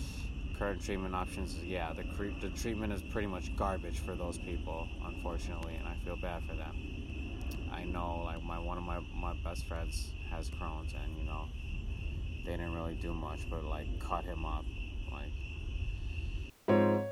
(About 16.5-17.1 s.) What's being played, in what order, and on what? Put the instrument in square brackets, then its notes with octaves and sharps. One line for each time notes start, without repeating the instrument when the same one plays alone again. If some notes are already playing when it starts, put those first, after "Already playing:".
[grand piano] G#2 F3 C4 C#5